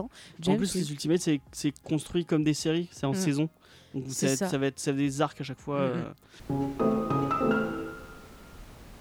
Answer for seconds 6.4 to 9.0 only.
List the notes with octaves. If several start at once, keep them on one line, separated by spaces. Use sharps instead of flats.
C#3
E3 A3 C4 D#6
C#3 D#6
E6
E3 A3 C4
F6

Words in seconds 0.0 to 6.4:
en James, plus les Ultimate c'est c'est construit comme des séries c'est en Mm. saison donc ça, ça. ça va être ça va être des arcs à chaque fois Mm, euh,